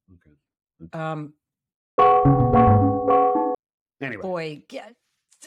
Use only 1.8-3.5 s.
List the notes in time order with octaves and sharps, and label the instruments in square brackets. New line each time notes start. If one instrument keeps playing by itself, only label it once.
[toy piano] G#4 B4 F#5 C#6
[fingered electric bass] C#3 [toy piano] C#4
[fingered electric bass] B2
[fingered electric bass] A#2 [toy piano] G#4 B4 F#5 C#6
[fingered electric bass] G#2
[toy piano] C#4
G#4 B4 F#5 C#6
D#4